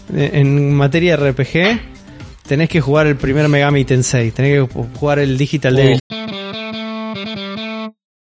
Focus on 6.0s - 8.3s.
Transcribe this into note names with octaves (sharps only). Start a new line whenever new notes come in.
A3
A3
G3
A3
A3
G3
A3
G3
A3